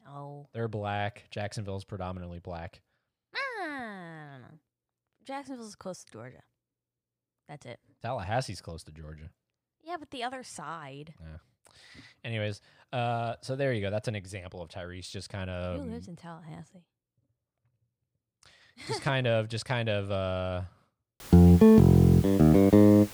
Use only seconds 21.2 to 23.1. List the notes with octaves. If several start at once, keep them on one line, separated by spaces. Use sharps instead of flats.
F2
A3
F1
G2
D#2
G2
G#2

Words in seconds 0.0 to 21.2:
No. They're black. Jacksonville's predominantly black. I don't know. Jacksonville's close to Georgia. That's it. Tallahassee's close to Georgia. Yeah, but the other side. Yeah. Anyways, uh, so there you go. That's an example of Tyrese just kind of Who lives in Tallahassee? just kind of, just kind of uh,